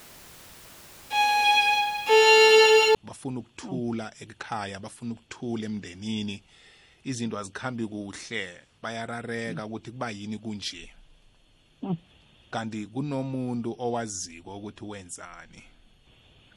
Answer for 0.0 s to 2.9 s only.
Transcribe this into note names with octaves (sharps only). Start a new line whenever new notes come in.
G#5
A4 F6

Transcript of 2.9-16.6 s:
Bafuna ukuthula ekhaya bafuna ukuthula emndenini izinto azikhambi kuhle bayarareka ukuthi kuba yini kunje. Kanti kunomuntu owaziko ukuthi wenzani?